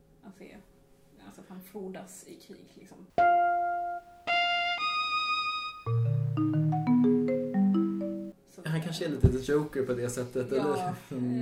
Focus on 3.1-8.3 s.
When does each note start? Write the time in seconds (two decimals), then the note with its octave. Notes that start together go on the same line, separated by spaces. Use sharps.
3.18 F5
4.27 F5
4.80 D#6
5.87 A#2
6.05 D3
6.37 D#4
6.54 D#3
6.72 F#5
6.87 B3
7.04 G#4
7.28 C5
7.54 G3
7.74 E4
8.01 D5